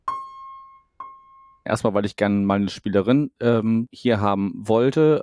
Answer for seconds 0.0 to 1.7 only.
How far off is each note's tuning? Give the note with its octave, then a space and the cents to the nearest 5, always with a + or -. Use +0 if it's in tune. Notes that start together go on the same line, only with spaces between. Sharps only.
C6 +45
C6 +45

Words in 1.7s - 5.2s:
Erstmal, weil ich gerne mal eine Spielerin ähm, hier haben wollte.